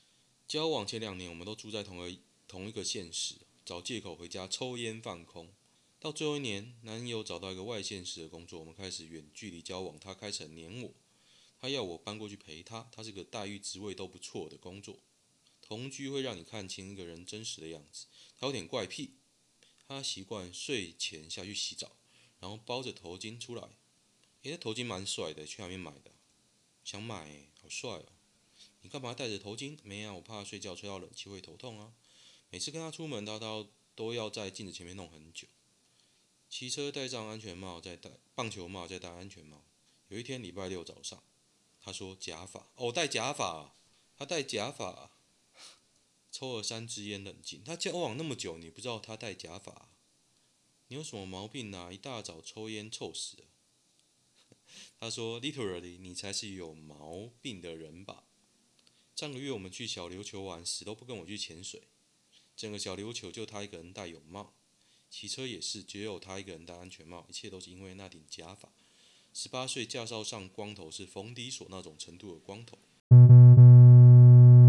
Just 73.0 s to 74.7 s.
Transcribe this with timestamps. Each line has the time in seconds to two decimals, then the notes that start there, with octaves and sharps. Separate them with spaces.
73.11 B2
73.29 B2
73.57 B2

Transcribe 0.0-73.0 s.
交往前两年，我们都住在同个同一个现实，找借口回家抽烟放空。到最后一年，男友找到一个外县市的工作，我们开始远距离交往。他开始黏我，他要我搬过去陪他。他是个待遇、职位都不错的工作。同居会让你看清一个人真实的样子。他有点怪癖，他习惯睡前下去洗澡，然后包着头巾出来。诶，这头巾蛮帅的，去哪边买的？想买，好帅哦！你干嘛戴着头巾？没啊，我怕睡觉吹到冷气会头痛啊。每次跟他出门，他都都要在镜子前面弄很久。骑车戴上安全帽，再戴棒球帽，再戴安全帽。有一天礼拜六早上，他说假发哦，戴假发，他戴假发，抽了三支烟冷静。他交往那么久，你不知道他戴假发？你有什么毛病啊？一大早抽烟，臭死了。他说：“Literally，你才是有毛病的人吧？” 上个月我们去小琉球玩，死都不跟我去潜水。整个小琉球就他一个人戴泳帽。骑车也是，只有他一个人戴安全帽，一切都是因为那顶假发。十八岁驾照上光头是冯迪索那种程度的光头，